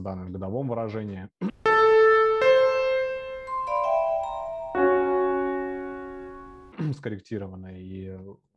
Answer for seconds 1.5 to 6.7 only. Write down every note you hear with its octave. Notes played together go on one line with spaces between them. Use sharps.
A4
C5
C6
D5 F5 B5 C6
E5 G5
A#5
C#4 F#4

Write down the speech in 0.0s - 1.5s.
данные в годовом выражении